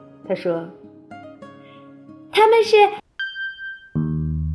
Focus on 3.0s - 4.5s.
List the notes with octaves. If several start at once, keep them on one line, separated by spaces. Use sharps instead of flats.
G6
D#2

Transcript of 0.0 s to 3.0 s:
他说：“他们是